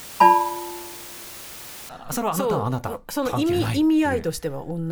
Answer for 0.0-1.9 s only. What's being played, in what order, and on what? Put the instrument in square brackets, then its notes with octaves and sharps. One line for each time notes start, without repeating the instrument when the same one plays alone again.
[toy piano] F4 D5 A5 B5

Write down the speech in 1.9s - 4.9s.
それはあなたはあなた。その意味意味合いとしては同じ。